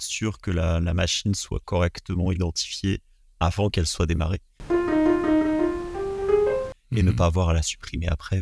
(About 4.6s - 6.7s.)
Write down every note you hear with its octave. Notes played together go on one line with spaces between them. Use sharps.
F4
D#4
F4
D#4
D#4
F4
G4
G4
G#4
C5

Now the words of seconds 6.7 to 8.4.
et ne mhm. pas avoir à la supprimer après,